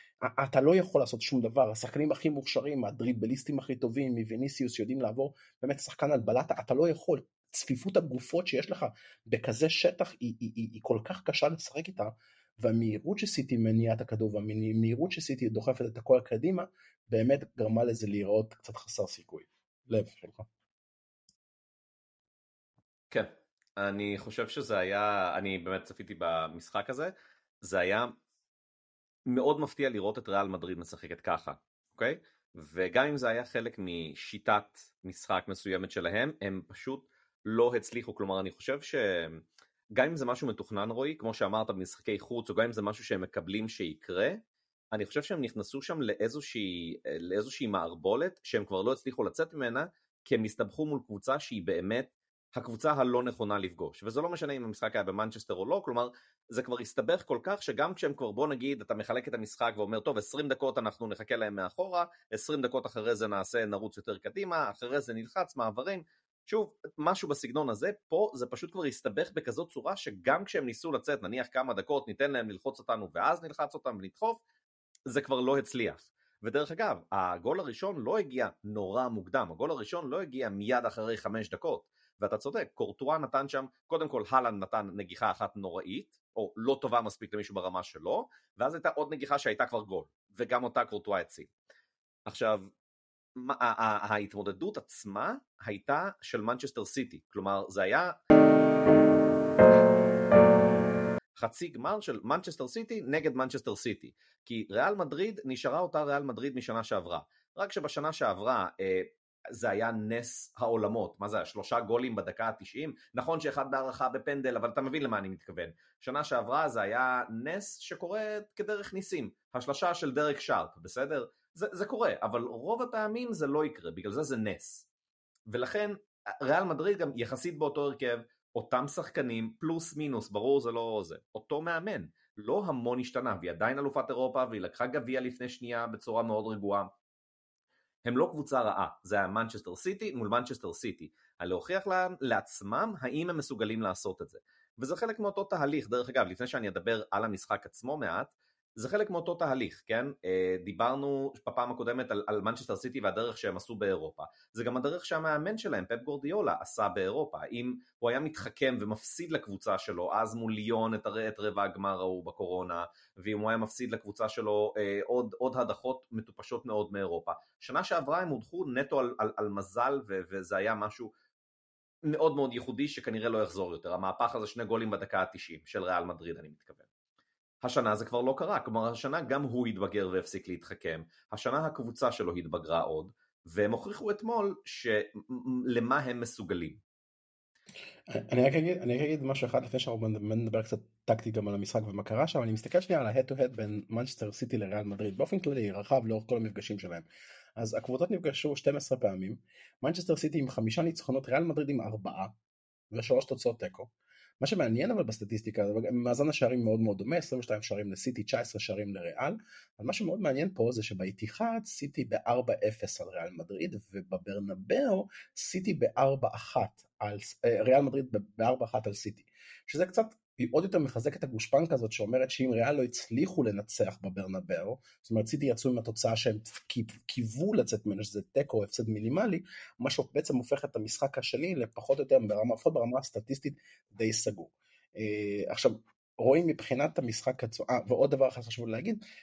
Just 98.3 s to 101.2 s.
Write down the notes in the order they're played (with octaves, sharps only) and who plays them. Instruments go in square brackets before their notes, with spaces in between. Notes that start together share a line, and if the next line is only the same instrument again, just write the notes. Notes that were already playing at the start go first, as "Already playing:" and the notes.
Already playing: [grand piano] C3 D#3 A3 D#4 [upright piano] D5
[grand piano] C3 D#3 A3 D#4
[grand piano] A#2 F#3 A3 [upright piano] C5 D#5
[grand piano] A#2 F#3 A3 [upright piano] D5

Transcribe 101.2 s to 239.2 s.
חצי גמר של מנצ'סטר סיטי נגד מנצ'סטר סיטי, כי ריאל מדריד נשארה אותה ריאל מדריד משנה שעברה, רק שבשנה שעברה אה, זה היה נס העולמות, מה זה היה שלושה גולים בדקה ה-90, נכון שאחד בהארכה בפנדל, אבל אתה מבין למה אני מתכוון, שנה שעברה זה היה נס שקורה כדרך ניסים, השלושה של דרך שרף, בסדר? זה, זה קורה, אבל רוב הפעמים זה לא יקרה, בגלל זה זה נס. ולכן ריאל מדריד גם יחסית באותו הרכב, אותם שחקנים, פלוס מינוס, ברור זה לא זה, אותו מאמן, לא המון השתנה, והיא עדיין אלופת אירופה, והיא לקחה גביע לפני שנייה בצורה מאוד רגועה. הם לא קבוצה רעה, זה היה מנצ'סטר סיטי מול מנצ'סטר סיטי, על להוכיח להם, לעצמם האם הם מסוגלים לעשות את זה. וזה חלק מאותו תהליך, דרך אגב, לפני שאני אדבר על המשחק עצמו מעט, זה חלק מאותו תהליך, כן? אה, דיברנו בפעם הקודמת על, מנצ'סטר סיטי והדרך שהם עשו באירופה. זה גם הדרך שהמאמן שלהם, פפ גורדיולה, עשה באירופה. אם הוא היה מתחכם ומפסיד לקבוצה שלו, אז מול ליון את, את רבע הגמר ההוא בקורונה, ואם הוא היה מפסיד לקבוצה שלו אה, עוד, עוד הדחות מטופשות מאוד מאירופה. שנה שעברה הם הודחו נטו על, על, על מזל, ו, וזה היה משהו מאוד מאוד ייחודי שכנראה לא יחזור יותר. המהפך הזה שני גולים בדקה ה-90 של ריאל מדריד אני מתכוון. השנה זה כבר לא קרה, כלומר השנה גם הוא התבגר והפסיק להתחכם, השנה הקבוצה שלו התבגרה עוד, והם הוכיחו אתמול למה הם מסוגלים. אני רק אגיד, אני רק אגיד משהו אחד לפני שאנחנו נדבר קצת טקטי גם על המשחק ומה קרה שם, אני מסתכל שנייה על ההד טו הד בין מנצ'סטר סיטי לריאל מדריד באופן כללי רחב לאורך כל המפגשים שלהם. אז הקבוצות נפגשו 12 פעמים, מנצ'סטר סיטי עם חמישה ניצחונות, ריאל מדריד עם ארבעה ושלוש תוצאות תיקו. מה שמעניין אבל בסטטיסטיקה מאזן השערים מאוד מאוד דומה 22 שערים לסיטי 19 שערים לריאל אבל מה שמאוד מעניין פה זה שבאיתיחד סיטי ב-4-0 על ריאל מדריד ובברנבאו סיטי ב-4-1 על אה, ריאל מדריד ב-4-1 על סיטי שזה קצת היא עוד יותר מחזקת את הגושפנקה הזאת שאומרת שאם ריאל לא הצליחו לנצח בברנבאו, זאת אומרת סיטי יצאו עם התוצאה שהם קיוו לצאת ממנו שזה תיקו או הפסד מינימלי, מה שבעצם הופך את המשחק השני לפחות או יותר ברמה, לפחות ברמה הסטטיסטית די סגור. Uh, עכשיו רואים מבחינת המשחק עצמו, אה, ועוד דבר אחד חשוב להגיד,